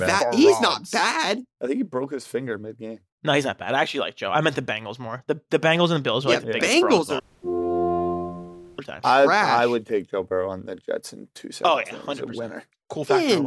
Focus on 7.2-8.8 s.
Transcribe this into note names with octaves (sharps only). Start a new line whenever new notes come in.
F2 F4